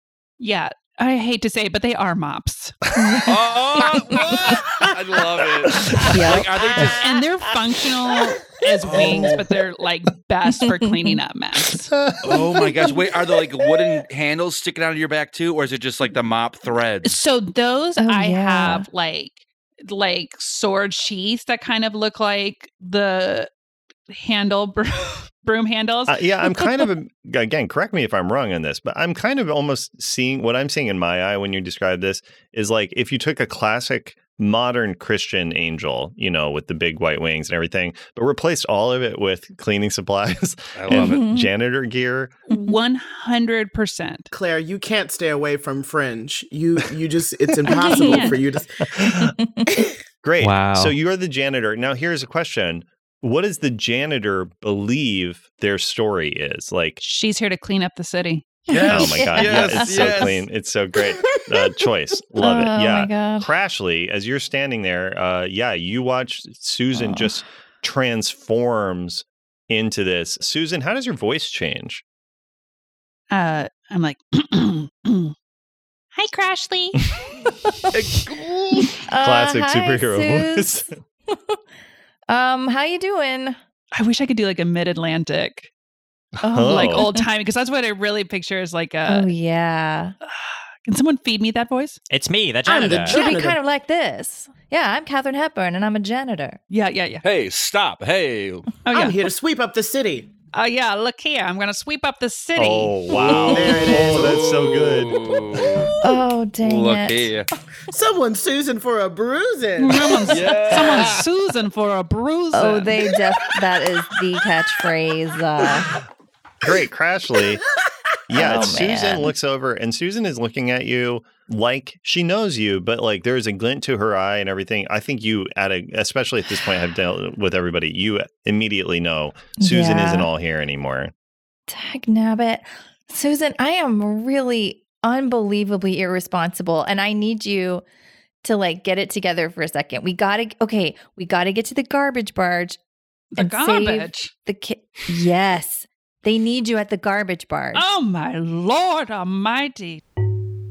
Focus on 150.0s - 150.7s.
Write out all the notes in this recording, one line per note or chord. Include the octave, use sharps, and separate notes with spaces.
G#2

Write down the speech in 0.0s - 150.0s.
Yeah. I hate to say it, but they are mops. Oh, what? I love it. Yep. Like, are they just and they're functional as oh. wings, but they're like best for cleaning up mess. Oh my gosh! Wait, are there like wooden handles sticking out of your back too, or is it just like the mop threads? So those Oh, I yeah. have like like sword sheaths that kind of look like the handle bro- broom handles. Uh, yeah, I'm kind of again. Correct me if I'm wrong on this, but I'm kind of almost seeing what I'm seeing in my eye when you describe this is like if you took a classic modern Christian angel, you know, with the big white wings and everything, but replaced all of it with cleaning supplies I love and it. janitor gear. One hundred percent. Claire, you can't stay away from Fringe. You you just it's impossible for you to Great. Wow. So you're the janitor. Now here's a question. What does the janitor believe their story is? Like, She's here to clean up the city. oh my God. Yes, yeah, it's yes. so clean. It's so great. Uh, choice. Love oh it. Yeah. my god. Crashly, as you're standing there, uh, yeah, you watch Susan Oh. just transforms into this. Susan, how does your voice change? Uh, I'm like, hi, Crashly. Classic Uh, hi, superhero Sus. voice. Um, how you doing? I wish I could do like a mid-Atlantic, Oh. like old time, because that's what I really picture is like a. oh yeah. Can someone feed me that voice? It's me, the I'm the janitor. Should be kind of like this. Yeah, I'm Katharine Hepburn and I'm a janitor. Yeah, yeah, yeah. Hey, stop! Hey, Oh I'm here to sweep up the city. Oh yeah. Look here. I'm gonna sweep up the city. Oh, wow. There it is. Oh, that's so good. good. Oh dang Look it. here. Someone's Susan for a bruising. Someone's, Yeah. someone's Susan for a bruising. Oh, they def that is the catchphrase. Uh, Great, Crashly. Yeah, Oh, Susan looks over and Susan is looking at you like she knows you, but like there's a glint to her eye and everything. I think you, at a, especially at this point, have dealt with everybody. You immediately know Susan Yeah. isn't all here anymore. Tag nabbit. Susan, I am really unbelievably irresponsible and I need you to like get it together for a second. We got to okay, we got to get to the garbage barge. the and save garbage. The ki- Yes. They need you at the garbage barge. Oh my lord almighty.